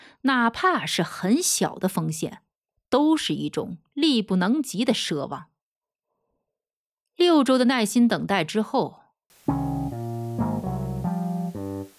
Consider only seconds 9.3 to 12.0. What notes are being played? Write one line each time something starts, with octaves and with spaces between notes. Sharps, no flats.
C2 D#3 C#4
A#2
G#1 G#2 A#3
C2 F#3
F3 G3
G2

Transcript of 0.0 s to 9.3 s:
哪怕是很小的风险，都是一种力不能及的奢望。六周的耐心等待之后，